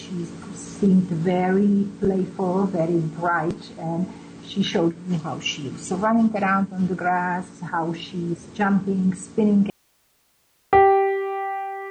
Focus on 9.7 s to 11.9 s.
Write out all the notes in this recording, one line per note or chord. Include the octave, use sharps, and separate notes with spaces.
G4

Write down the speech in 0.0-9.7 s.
She seemed very playful, very bright, and she showed me how she was running around on the grass, how she's jumping, spinning